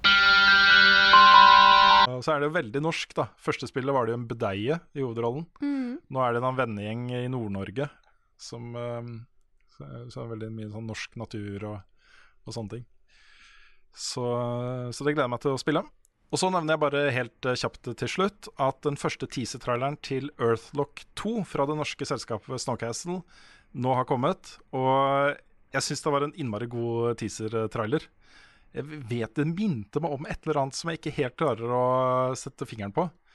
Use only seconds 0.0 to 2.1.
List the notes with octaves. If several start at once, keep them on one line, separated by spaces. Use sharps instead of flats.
G3 F6
F6
G6
F#6
C6
B5
A#5